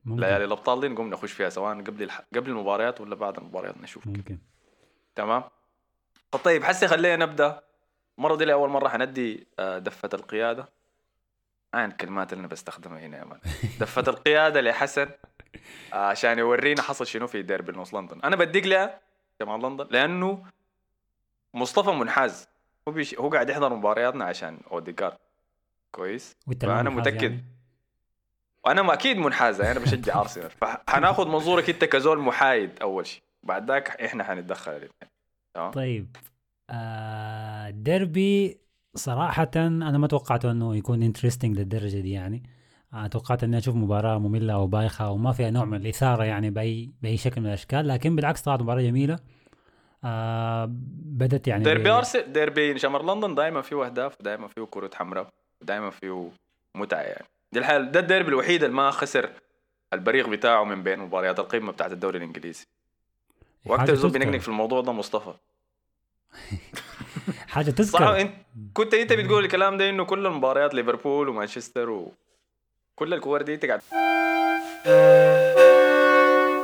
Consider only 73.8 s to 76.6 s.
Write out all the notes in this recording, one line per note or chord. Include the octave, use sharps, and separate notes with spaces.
E4 F5 G5
D#3 C5
D4 F#4 C5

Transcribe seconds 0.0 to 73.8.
ليالي الأبطال دي نقوم نخش فيها سواء قبل الح... قبل المباريات ولا بعد المباريات نشوف ممكن. تمام؟ طيب حسي خلينا نبدأ. المرة دي لأول مرة حندي آه، دفة القيادة. عن الكلمات اللي أنا بستخدمها هنا يا مان. دفة القيادة لحسن آه، عشان يورينا حصل شنو في ديربي نص لندن. أنا بديك لها جماعة لندن. لأنه مصطفى منحاز هو بيش... هو قاعد يحضر مبارياتنا عشان أوديجارد. كويس؟ منحاز متأكد. يعني؟ وأنا ما أكيد منحاز أنا بشجع أرسنال. فحناخذ منظورك أنت كزول محايد أول شيء بعد ذاك إحنا حنتدخل الاثنين تمام؟ طيب آه ديربي صراحة أنا ما توقعت أنه يكون interesting للدرجة دي يعني. آه توقعت أني أشوف مباراة مملة أو بايخة وما فيها نوع من الإثارة يعني بأي بأي شكل من الأشكال لكن بالعكس طلعت مباراة جميلة. آه بدت يعني ديربي أرسنال ديربي شمر لندن دائما فيه أهداف دائما فيه كرة حمراء دائما فيه متعة يعني. دي الحال. ده الديربي الوحيد اللي ما خسر البريق بتاعه من بين مباريات القمة بتاعت الدوري الإنجليزي. حاجة الزول تذكر. بنقنق في الموضوع ده مصطفى. حاجة صح تذكر انت كنت أنت بتقول الكلام ده إنه كل المباريات ليفربول ومانشستر وكل الكور دي أنت قاعد